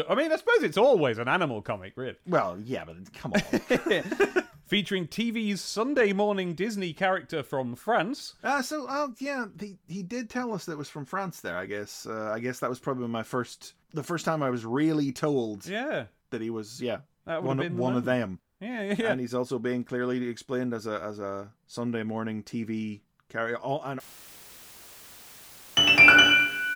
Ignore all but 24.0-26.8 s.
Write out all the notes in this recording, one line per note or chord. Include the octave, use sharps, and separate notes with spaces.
F#7
E7
D7
F#6
F#7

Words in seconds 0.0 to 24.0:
I mean, I suppose it's always an animal comic, really. Well, yeah, but come on. Featuring TV's Sunday morning Disney character from France. uh, so, uh, yeah, he, he did tell us that it was from France there, I guess. Uh, I guess that was probably my first, the first time I was really told Yeah. that he was, yeah, That one, one of them. Yeah, yeah, yeah. and he's also being clearly explained as a as a Sunday morning TV character, an